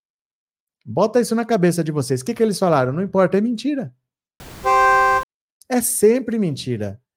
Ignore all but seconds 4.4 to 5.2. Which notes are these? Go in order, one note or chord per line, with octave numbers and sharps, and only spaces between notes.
G4 C5